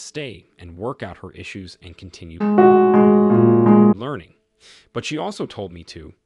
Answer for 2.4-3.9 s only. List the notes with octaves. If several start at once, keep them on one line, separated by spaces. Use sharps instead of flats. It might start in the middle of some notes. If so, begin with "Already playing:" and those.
Already playing: G#3
F#4
G#3
A#2
G#3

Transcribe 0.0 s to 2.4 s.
stay and work out her issues and continue